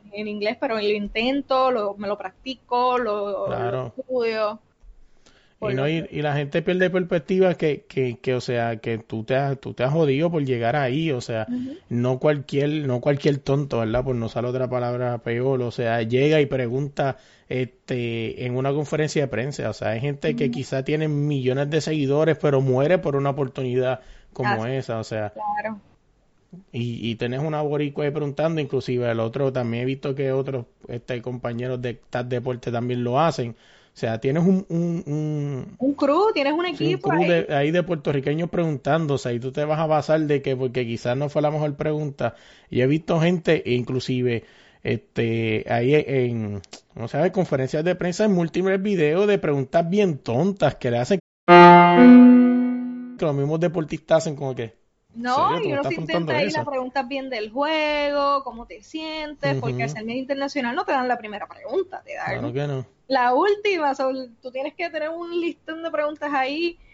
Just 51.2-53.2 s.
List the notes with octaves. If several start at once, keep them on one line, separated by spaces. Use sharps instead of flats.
F3
B3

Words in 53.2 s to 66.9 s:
que los mismos deportistas hacen como que... No, y uno se intenta ahí las preguntas bien del juego, cómo te sientes, porque al ser medio internacional no te dan la primera pregunta, te dan claro que no. la última, tú tienes que tener un listón de preguntas ahí